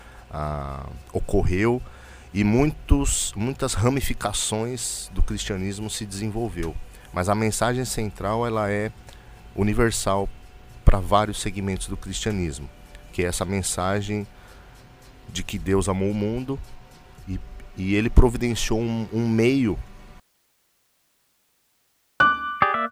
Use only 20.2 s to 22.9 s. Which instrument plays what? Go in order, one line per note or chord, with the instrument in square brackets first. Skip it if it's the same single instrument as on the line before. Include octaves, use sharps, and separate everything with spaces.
[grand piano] D6 F#6
[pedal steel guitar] G4 G#4 D5
A#3 D5 E5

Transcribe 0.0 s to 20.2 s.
ah, ocorreu e muitos, muitas ramificações do cristianismo se desenvolveu. Mas a mensagem central ela é universal para vários segmentos do cristianismo, que é essa mensagem de que Deus amou o mundo e ele providenciou um, um meio